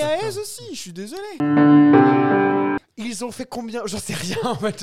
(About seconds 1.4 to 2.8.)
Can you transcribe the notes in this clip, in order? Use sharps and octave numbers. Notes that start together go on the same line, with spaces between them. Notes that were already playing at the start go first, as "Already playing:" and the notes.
Already playing: D3
D3
C3
G3